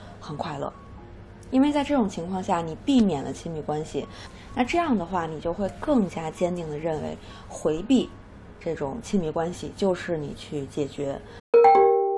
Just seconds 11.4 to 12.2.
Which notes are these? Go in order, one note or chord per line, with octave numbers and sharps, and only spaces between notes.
A#4
G5
G4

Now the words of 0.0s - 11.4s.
很快乐。因为在这种情况下，你避免了亲密关系，那这样的话，你就会更加坚定的认为，回避这种亲密关系就是你去解决